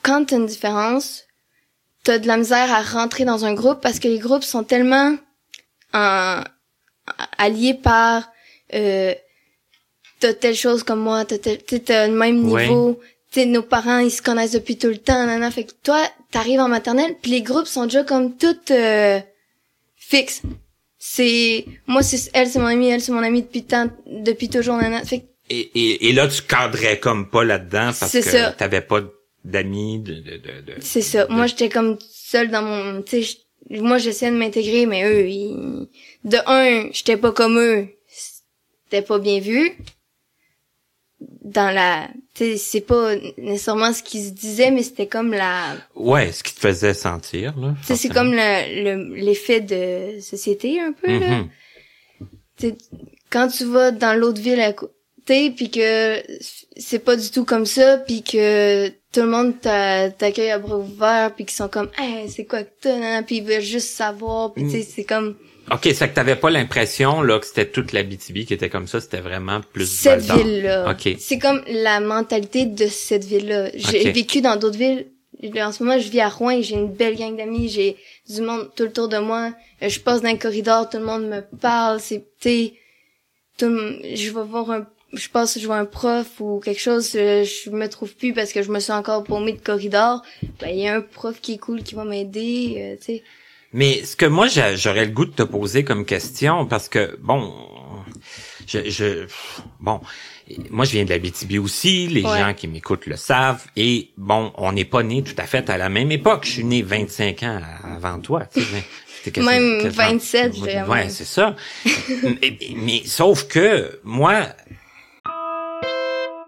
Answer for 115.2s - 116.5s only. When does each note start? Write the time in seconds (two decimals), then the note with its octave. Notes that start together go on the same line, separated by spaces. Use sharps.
115.26 E4 D#6
115.83 C5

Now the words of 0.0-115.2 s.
quand t'as une différence, t'as de la misère à rentrer dans un groupe parce que les groupes sont tellement euh, alliés par euh, t'as telle chose comme moi, t'as tel- t'sais, t'as le même Ouais. niveau, t'sais, nos parents ils se connaissent depuis tout le temps, nana. Fait que toi, t'arrives en maternelle, puis les groupes sont déjà comme toutes euh, fixes. C'est moi, c'est elle, c'est mon amie, elle, c'est mon amie depuis tant, depuis toujours, nana. Fait que Et, et, et là, tu cadrais comme pas là-dedans parce C'est que t'avais pas d'amis, de, de, de, de- C'est ça. Moi, j'étais comme seule dans mon, tu sais, moi, j'essayais de m'intégrer, mais eux, ils... de un, j'étais pas comme eux. C'était pas bien vu. Dans la, c'est pas nécessairement ce qu'ils se disaient, mais c'était comme la, Ouais, ce qui te faisait sentir, là. tu sais, c'est comme le, le- l'effet de société, un peu, là. Mhm. Sais, quand tu vas dans l'autre ville à côté puis que c'est pas du tout comme ça puis que tout le monde t'a- t'accueille à bras ouverts puis qu'ils sont comme hey, c'est quoi que t'as puis ils veulent juste savoir puis tu sais c'est comme OK, c'est que t'avais pas l'impression, là, que c'était toute la BTB qui était comme ça, c'était vraiment plus cette Val-d'Or. ville là OK. c'est comme la mentalité de cette ville là j'ai vécu dans d'autres villes. En ce moment je vis à Rouen et j'ai une belle gang d'amis j'ai du monde tout autour de moi. Euh, je passe dans le corridor tout le monde me parle c'est tu sais tout je vais voir un je passe je vois un prof ou quelque chose euh, je me trouve plus parce que je me suis encore paumée de corridor. Ben il y a un prof qui est cool qui va m'aider euh, tu sais Mais ce que moi j'a- j'aurais le goût de te poser comme question, parce que bon, je, je bon, moi je viens de la BTB aussi, les Ouais. gens qui m'écoutent le savent, et bon, on n'est pas nés tout à fait à la même époque. Je suis né 25 ans avant toi, tu sais. Même quasiment- 27, je dirais Ouais, c'est ça. mais, mais sauf que moi,